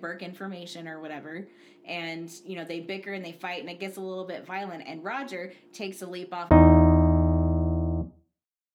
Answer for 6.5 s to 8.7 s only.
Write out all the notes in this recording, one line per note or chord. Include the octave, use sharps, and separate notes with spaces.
E2 D#4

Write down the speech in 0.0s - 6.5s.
Burke information or whatever. And, you know, they bicker and they fight and it gets a little bit violent and Roger takes a leap off